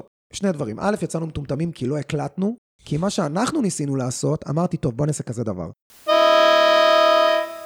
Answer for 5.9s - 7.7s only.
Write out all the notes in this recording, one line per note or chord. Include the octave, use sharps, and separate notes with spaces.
E4 D#5